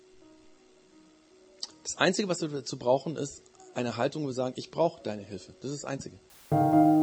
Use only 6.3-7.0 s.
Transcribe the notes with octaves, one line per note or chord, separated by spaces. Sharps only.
D#3 F5
D#4 F5